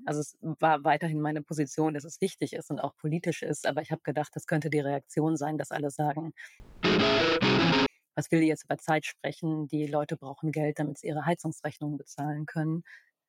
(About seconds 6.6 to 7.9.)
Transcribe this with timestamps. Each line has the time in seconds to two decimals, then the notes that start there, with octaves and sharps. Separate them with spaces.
6.84 F3 G#3 A3 D#4 F#4 G#4
6.99 A2 C#4 E4 G#4 E5
7.20 E4 A#4 B4
7.42 C3 G3 C4 D#4 F#4 G#4
7.59 E3 F3 C4 C#4 E4
7.72 C4 C#4 G#4 C5 A#5